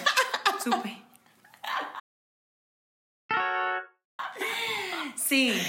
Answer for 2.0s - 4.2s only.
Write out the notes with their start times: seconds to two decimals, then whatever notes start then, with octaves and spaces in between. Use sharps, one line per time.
3.31 A4
3.34 A#4
3.37 F#4
3.40 C#5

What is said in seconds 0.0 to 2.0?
Supe.